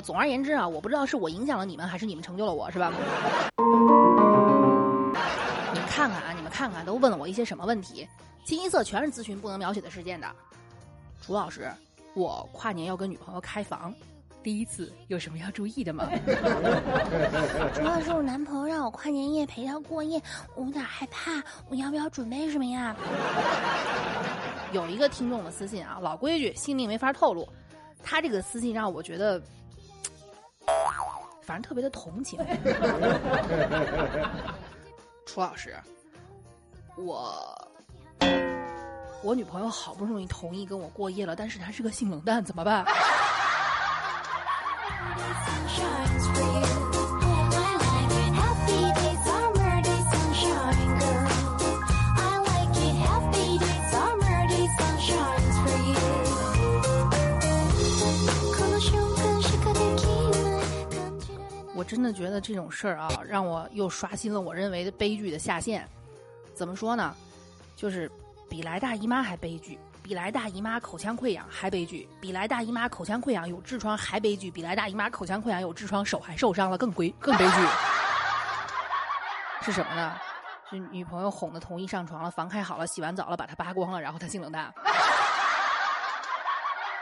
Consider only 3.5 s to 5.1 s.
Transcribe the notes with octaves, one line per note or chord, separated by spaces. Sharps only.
A#3 A#5 C6
A#3
D4 B5 C#6
F3
G#3 C6 D6
C3
C#4
C3